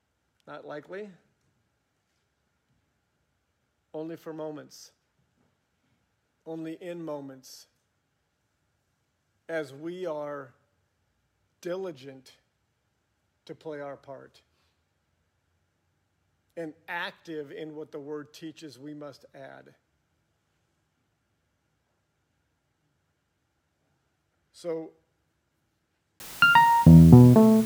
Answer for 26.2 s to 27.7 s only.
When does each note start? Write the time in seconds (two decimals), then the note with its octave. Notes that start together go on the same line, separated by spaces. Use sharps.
26.42 F6
26.55 A#5
26.86 E2
27.12 B2
27.36 A3